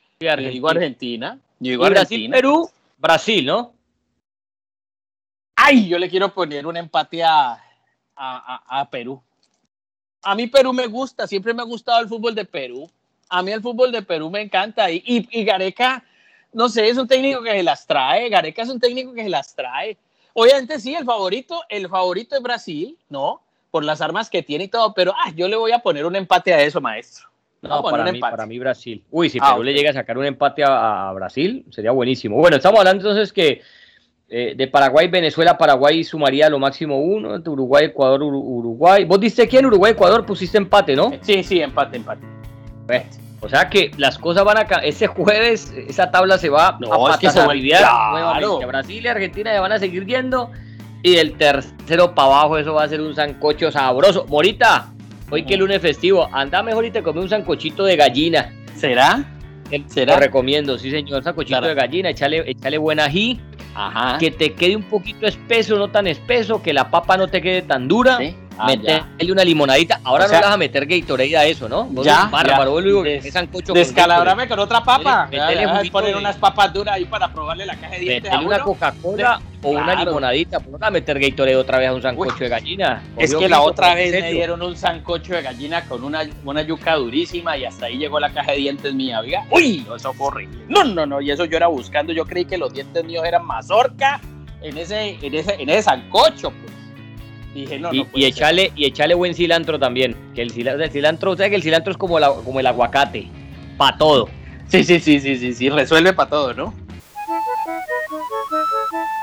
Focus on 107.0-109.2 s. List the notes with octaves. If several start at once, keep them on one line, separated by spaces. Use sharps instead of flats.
G#5
E4 A5
B4
G#5
E4 F#5
B4 D#5
D#4 C#6
B5
A4 C#5 C#6
D#4 E6
A4 C#5
E4 A5